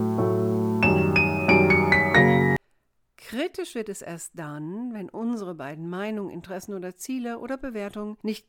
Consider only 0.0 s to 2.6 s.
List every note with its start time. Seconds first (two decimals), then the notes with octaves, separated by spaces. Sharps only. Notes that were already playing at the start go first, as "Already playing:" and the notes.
Already playing: A2 F#3 A3
0.18 A2 F#3 A3
0.83 F#2 D#3 G3 E7
1.16 D#7
1.48 F#2 D#3 G3 D7
1.70 C#7
1.92 B6
2.14 F#2 C#3 F#3 A#3 A#6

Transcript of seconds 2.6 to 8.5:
Kritisch wird es erst dann, wenn unsere beiden Meinungen, Interessen oder Ziele oder Bewertungen nicht